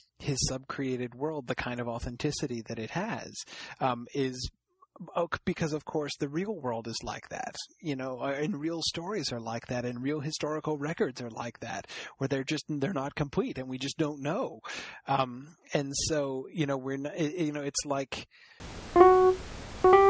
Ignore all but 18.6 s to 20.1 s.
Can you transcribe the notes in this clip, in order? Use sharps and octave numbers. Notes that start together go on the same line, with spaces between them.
F4
F#4
F#4
G4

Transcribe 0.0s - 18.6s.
his sub-created world the kind of authenticity that it has. Um, is oh, because of course the real world is like that, you know, uh, and real stories are like that, and real historical records are like that, where they're just they're not complete, and we just don't know. Um, and so you know we're not, you know it's like